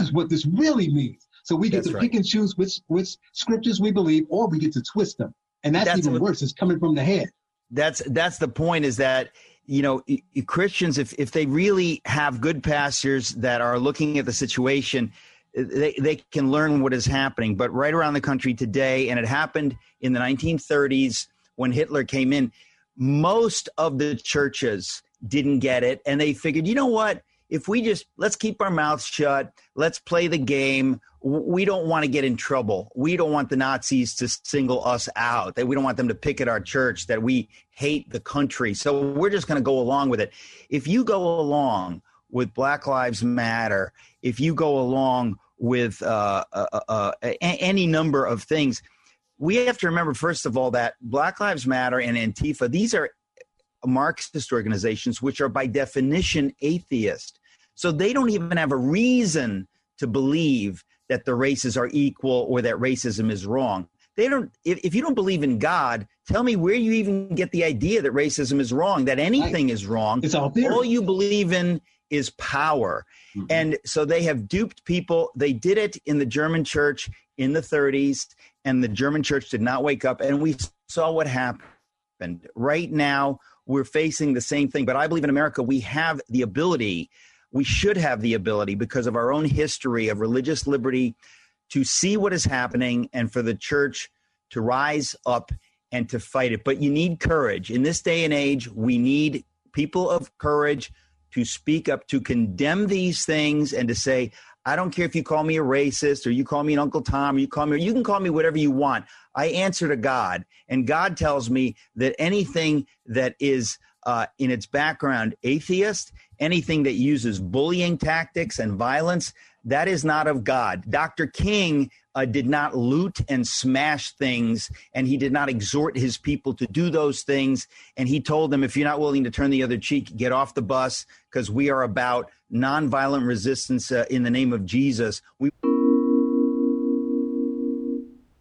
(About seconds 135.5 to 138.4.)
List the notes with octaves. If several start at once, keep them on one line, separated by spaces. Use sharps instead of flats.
B3 C#4 E4 A#4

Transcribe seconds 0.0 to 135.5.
yeah. is what this really means. So we get that's to right. pick and choose which which scriptures we believe, or we get to twist them, and that's, that's even what, worse. It's coming from the head. That's that's the point. Is that you know Christians, if if they really have good pastors that are looking at the situation, eh, they they can learn what is happening. But right around the country today, and it happened in the 1930s when Hitler came in, most of the churches didn't get it, and they figured, you know what? if we just let's keep our mouths shut, let's play the game. We don't want to get in trouble. We don't want the Nazis to single us out. That we don't want them to pick at our church. That we hate the country. So we're just going to go along with it. If you go along with Black Lives Matter, if you go along with uh, uh, uh, uh any number of things, we have to remember first of all that Black Lives Matter and Antifa these are Marxist organizations, which are by definition atheist. So they don't even have a reason to believe that the races are equal or that racism is wrong. They don't, if, if you don't believe in God, tell me where you even get the idea that racism is wrong, that anything right. is wrong. It's all. All you believe in is power. Mm-hmm. And so they have duped people. They did it in the German church in the 30s, and the German church did not wake up. And we saw what happened. Right now, we're facing the same thing. But I believe in America, we have the ability we should have the ability because of our own history of religious liberty to see what is happening and for the church to rise up and to fight it. But you need courage. In this day and age, we need people of courage to speak up, to condemn these things and to say, I don't care if you call me a racist or you call me an Uncle Tom or you call me, you can call me whatever you want. I answer to God, and God tells me that anything that is uh, in its background atheist. Anything that uses bullying tactics and violence, that is not of God. Dr. King uh, did not loot and smash things, and he did not exhort his people to do those things. And he told them, if you're not willing to turn the other cheek, get off the bus, because we are about nonviolent resistance uh, in the name of Jesus. We